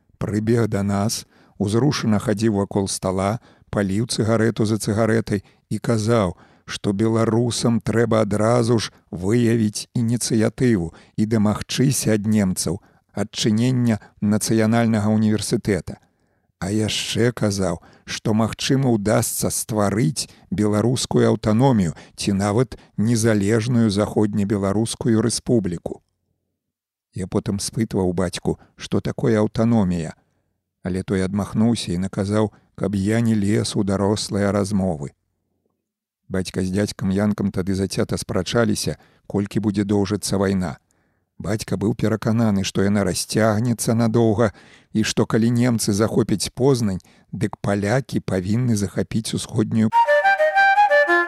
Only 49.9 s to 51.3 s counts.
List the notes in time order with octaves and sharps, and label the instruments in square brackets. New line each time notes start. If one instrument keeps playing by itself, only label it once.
[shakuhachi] A#5
D5
G5
D#5
G5
G#5
D5
F4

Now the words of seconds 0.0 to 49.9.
прыбег да нас, узрушана хадзіў вакол стала, паліў цыгарету за цыгаретай і казаў, што беларусам трэба адразу ж выявіць ініцыятыву і дамагчыся ад немцаў адчынення нацыянальнага універсітэта а яшчэ казаў, што магчыма ўдасца стварыць беларускую аўтаномію ці нават незалежную заходнебеларускую рэспубліку. Я потым спытваў бацьку, што такое аўтаномія, але той адмахнуўся і наказаў, каб я не лез у дарослыя размовы. Бацька з дзядзькам янкам тады зацята спрачаліся, колькі будзе доўжыцца вайна. Бацька быў перакананы, што яна расцягнецца надоўга і што калі немцы захопяць познань, дык палякі павінны захапіць усходнюю